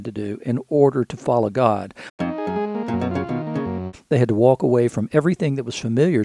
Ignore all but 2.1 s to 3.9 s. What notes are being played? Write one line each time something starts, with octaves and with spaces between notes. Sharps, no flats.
F2 D#4
G#4
F#2
G#3
A#3
A#2
F#2
B2
C#3 F4
B2 D#3
A#3
C#3
F#2